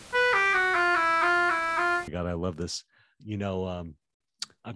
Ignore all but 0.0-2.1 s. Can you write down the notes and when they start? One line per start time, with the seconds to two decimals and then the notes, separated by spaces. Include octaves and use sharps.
0.14 B4
0.33 G4
0.54 F#4
0.75 F4
0.95 E4
1.22 F4
1.50 E4
1.78 F4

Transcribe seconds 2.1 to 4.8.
God, I love this. You know, um, I've